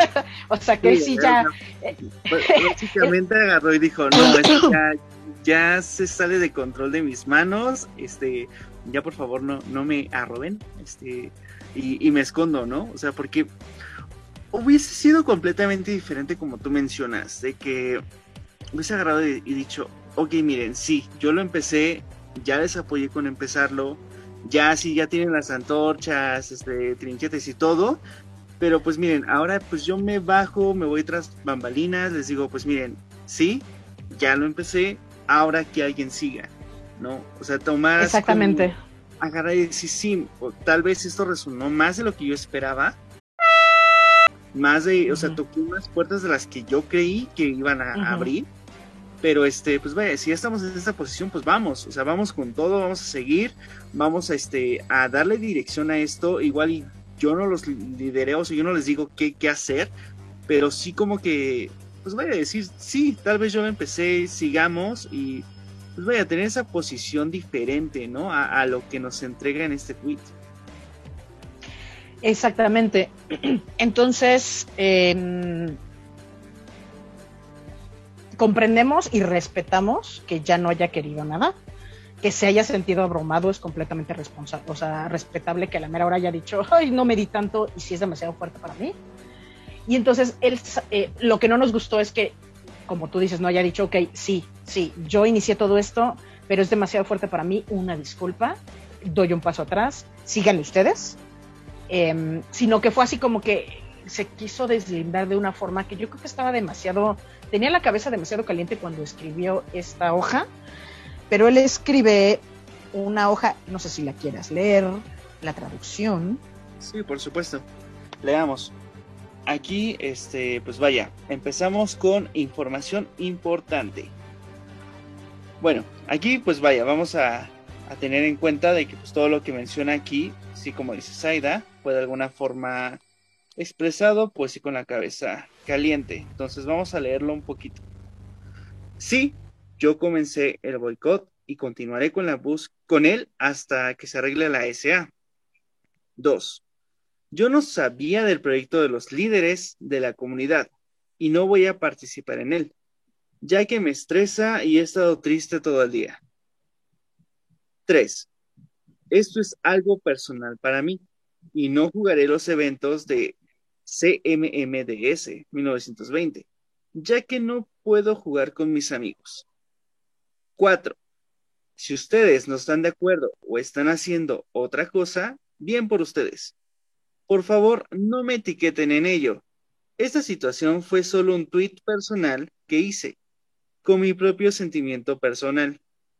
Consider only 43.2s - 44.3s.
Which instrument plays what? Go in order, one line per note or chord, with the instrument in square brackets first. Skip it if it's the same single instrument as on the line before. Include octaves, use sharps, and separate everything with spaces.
[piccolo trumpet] E5